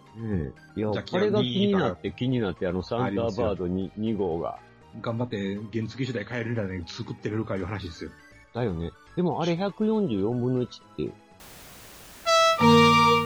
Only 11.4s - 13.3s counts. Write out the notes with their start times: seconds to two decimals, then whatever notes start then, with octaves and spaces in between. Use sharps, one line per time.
12.27 E5
12.60 G2 D#3 A#3 A#4 D6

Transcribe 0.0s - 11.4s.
ねえ。いや、じゃあこれが気になって気になって、あの、サンダーバード 2, 2号が。頑張って原付次第変えるんだね、作ってれるかいう話ですよ。だよね。でもあれ144分の1って